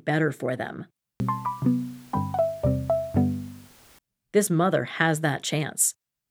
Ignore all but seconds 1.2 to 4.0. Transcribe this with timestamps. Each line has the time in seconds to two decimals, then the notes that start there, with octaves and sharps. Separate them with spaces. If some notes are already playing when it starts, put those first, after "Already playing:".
Already playing: B2 G3 C4
1.28 A5 C6
1.45 B5 D6
1.62 C3 F#3 B3
2.13 G2 D3 G3 C4 G5 B5
2.34 F#5
2.39 E5
2.63 E2 C3 G3 C4 D5
2.90 E5
3.14 G2 D3 G3 B3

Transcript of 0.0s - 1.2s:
better for them.